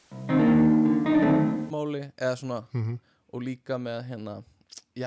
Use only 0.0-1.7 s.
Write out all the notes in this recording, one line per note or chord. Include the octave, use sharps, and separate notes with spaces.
C2
D#3 C4 D#4
A#3 D4
D#3
D#2
D3
F#2 D#4
D4
D#3 A3 C4
D#2